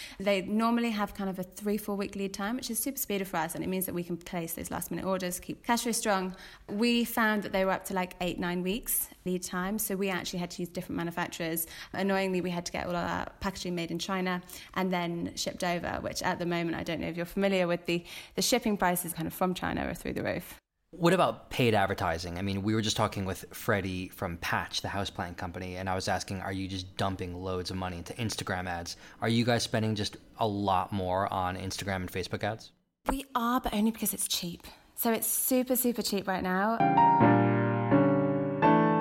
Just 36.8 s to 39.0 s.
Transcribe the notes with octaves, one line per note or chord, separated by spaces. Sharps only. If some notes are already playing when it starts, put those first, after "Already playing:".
Already playing: C#3 E3 G3 D4 F5 G5
A#5
A#2 G3 D4
D3 G3 C#4
E3 A3 D4 A5